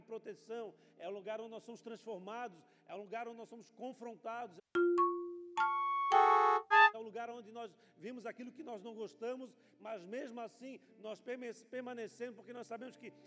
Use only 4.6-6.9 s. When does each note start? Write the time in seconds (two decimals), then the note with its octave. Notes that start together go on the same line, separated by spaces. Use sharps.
4.75 F4
4.98 C#6
5.57 A5 C#6 F6
6.12 F#4 G#4 A4 G5
6.71 G#4 G#5 A5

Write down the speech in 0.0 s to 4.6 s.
proteção, é o lugar onde nós somos transformados, é o lugar onde nós somos confrontados,